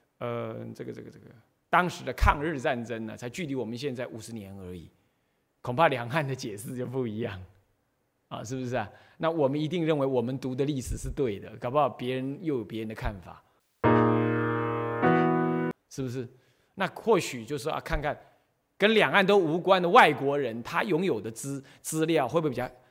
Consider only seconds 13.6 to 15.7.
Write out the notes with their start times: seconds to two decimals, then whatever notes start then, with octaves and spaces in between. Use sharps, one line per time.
13.84 A#2 A#3 D#4 G#4
15.02 E3 B3 F#4 B4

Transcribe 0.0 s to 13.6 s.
呃，这个这个这个当时的抗日战争呢，才距离我们现在五十年而已，恐怕两岸的解释就不一样，啊，是不是啊？那我们一定认为我们读的历史是对的，搞不好别人又有别人的看法，